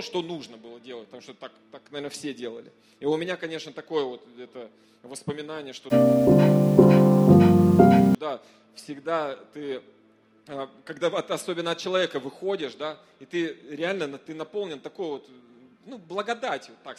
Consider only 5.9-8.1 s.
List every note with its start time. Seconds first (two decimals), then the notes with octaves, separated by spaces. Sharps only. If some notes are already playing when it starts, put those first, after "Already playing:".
Already playing: C3 A#3 D4 D5
6.27 D3 G3 C4 F4
6.78 D3 G3 C4 F4
7.28 G2 F3 A#3 F4
7.79 C3 G3 A#3 F5